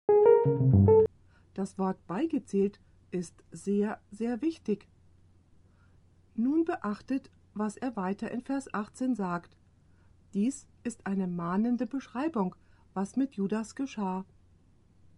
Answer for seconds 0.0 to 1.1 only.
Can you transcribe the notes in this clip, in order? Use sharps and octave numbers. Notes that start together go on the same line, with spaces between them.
G#4
A#4
C#3
C3
G2
A4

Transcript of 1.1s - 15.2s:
Das Wort beigezählt ist sehr, sehr wichtig. Nun beachtet, was er weiter in Vers 18 sagt. Dies ist eine mahnende Beschreibung, was mit Judas geschah.